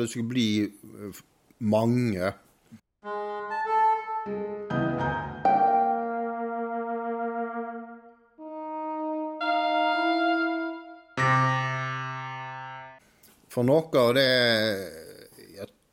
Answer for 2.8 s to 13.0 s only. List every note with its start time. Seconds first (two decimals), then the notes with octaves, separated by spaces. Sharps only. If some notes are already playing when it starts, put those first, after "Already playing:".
3.04 G#3
3.50 A5
3.66 A4
4.26 G#3
4.70 C#2 E3 B3 D#5 D#6 G6
4.97 D2 G#5 A#5 G6
5.45 A#3 G5
8.40 D#4
9.41 D#4 F5
9.95 E4
11.17 C3 D6 A#6